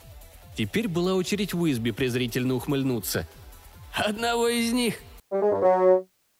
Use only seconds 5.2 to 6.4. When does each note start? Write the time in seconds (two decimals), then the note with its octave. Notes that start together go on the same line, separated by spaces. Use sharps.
5.32 G3
5.42 G#3
5.52 G2
5.62 F#3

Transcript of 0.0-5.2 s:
Теперь была очередь Уизби презрительно ухмыльнуться. «Одного из них?